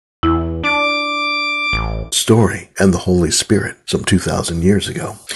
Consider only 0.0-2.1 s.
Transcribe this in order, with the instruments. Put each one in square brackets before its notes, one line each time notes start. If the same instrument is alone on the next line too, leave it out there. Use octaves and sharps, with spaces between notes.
[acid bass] E2 [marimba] E4
[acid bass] D4 [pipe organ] D6
[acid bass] A1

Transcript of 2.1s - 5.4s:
story and the Holy Spirit some 2,000 years ago?